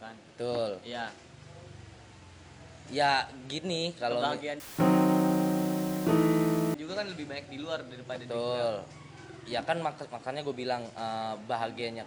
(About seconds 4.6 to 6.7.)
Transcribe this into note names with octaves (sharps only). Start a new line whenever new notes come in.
D#3 F#3 C4 D#4
E3 A3 D#4